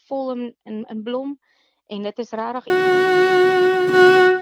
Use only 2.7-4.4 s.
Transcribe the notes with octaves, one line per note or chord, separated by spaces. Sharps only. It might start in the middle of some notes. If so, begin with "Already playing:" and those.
Already playing: F#4
F#4